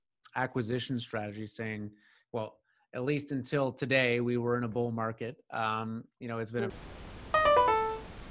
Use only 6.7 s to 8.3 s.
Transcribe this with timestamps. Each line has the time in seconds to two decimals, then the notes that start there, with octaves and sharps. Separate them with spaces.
7.34 D#5
7.45 D5
7.57 B4
7.68 A4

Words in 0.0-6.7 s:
acquisition strategy, saying, "Well, at least until today, we were in a bull market. Um, you know, it's been a mm.